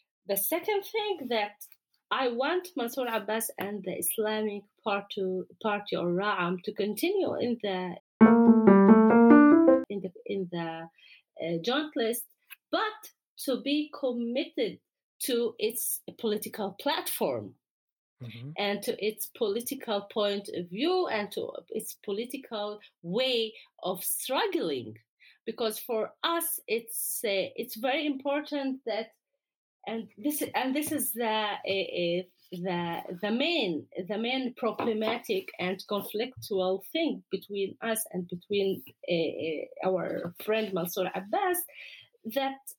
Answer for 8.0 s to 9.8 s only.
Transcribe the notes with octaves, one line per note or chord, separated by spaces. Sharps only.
A3
A#3
A3
G3
A3
A#3
D4
E4
C4